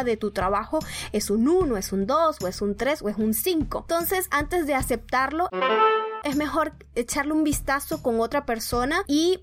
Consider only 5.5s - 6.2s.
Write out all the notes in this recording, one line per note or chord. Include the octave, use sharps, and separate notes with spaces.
F#3
C4
A3
A4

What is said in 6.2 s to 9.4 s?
es mejor echarle un vistazo con otra persona y